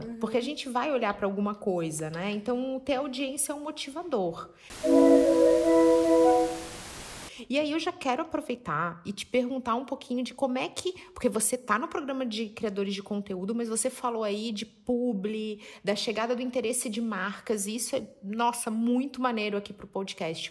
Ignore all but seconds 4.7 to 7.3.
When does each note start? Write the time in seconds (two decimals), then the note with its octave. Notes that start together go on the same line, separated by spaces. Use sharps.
4.83 C#4 E4 B4 D#5
4.93 E5
5.03 E5
5.12 D#5
5.22 E4 C#5
5.27 B4
5.36 C#5
5.43 D#5
5.62 E4 B4 E5
6.02 E4 B4 E5
6.22 F#5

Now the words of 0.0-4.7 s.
Uhum. Porque a gente vai olhar para alguma coisa, né? Então, ter audiência é um motivador.